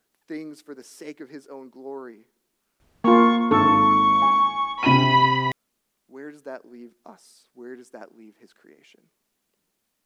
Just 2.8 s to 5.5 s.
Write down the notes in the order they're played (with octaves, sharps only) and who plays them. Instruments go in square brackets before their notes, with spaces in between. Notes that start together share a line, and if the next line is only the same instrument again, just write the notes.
[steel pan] A#3 F4 [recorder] C#6
[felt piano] G#1 [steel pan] A4 [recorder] C#6
[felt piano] G#5
[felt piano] C3 D#7 [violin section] B5